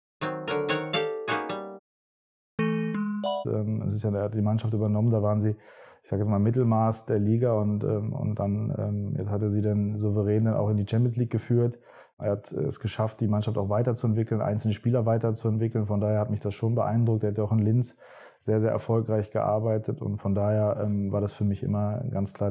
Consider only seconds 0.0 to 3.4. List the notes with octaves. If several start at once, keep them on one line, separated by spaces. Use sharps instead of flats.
D#3 F#3 C4
D3 F#3 A#4
D#3 C4 A#4 C#5 F#5 A#5
G4 A4 D5 F5
A#3 B3 C#4 D#4 F#4 G#4
G3
E3 A3 A4 C#6 A#6 D#7
G#3
D5 E5 F#5 B5 F#7